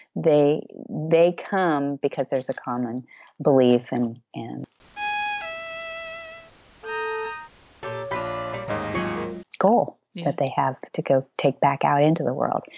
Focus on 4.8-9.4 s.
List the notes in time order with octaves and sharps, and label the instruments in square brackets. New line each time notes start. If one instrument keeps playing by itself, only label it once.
[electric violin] G#5
E5
[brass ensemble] A4 [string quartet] A#5 D#6 G6
[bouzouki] A#2 G4 A4 [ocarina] C#5
[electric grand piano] A#1 B5 B6 [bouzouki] D4 F4 G4
[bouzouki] A#2 G3 D5
[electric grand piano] A1 D#2 G#2 [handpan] G3 G#3 D#5 [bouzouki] A#3
[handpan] F#3 C4 F4 [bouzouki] G#4 C#5 D#5
[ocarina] A#4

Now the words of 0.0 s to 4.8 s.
They they come because there's a common belief and and